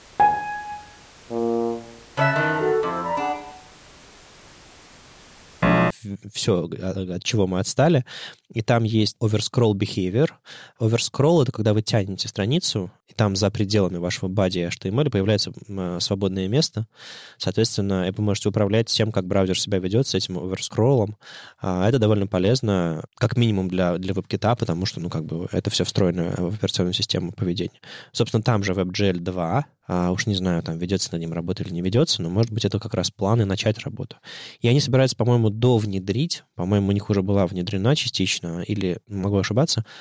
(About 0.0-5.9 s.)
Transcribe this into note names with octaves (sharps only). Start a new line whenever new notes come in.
G#5
A#2
C#3 C#5 E5 A5 E6 F#6
F#2 D#3 E3
F#4 A4
F2 E4 C5 D6
D5 A#5 B5
D4 G#4 F#5
B1 F3 G#3 D4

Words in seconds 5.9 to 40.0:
все, от чего мы отстали. И там есть overscroll behavior. Overscroll— это когда вы тянете страницу, и там за пределами вашего body HTML появляется э, свободное место. Соответственно, вы можете управлять тем, как браузер себя ведет с этим оверскроллом. А это довольно полезно, как минимум для, для WebKit, потому что, ну, как бы, это все встроено в операционную систему поведения. Собственно, там же WebGL 2, а уж не знаю, там ведется над ним работа или не ведется, но, может быть, это как раз планы начать работу. И они собираются, по-моему, довнедрить, по-моему, у них уже была внедрена частично, или, могу ошибаться,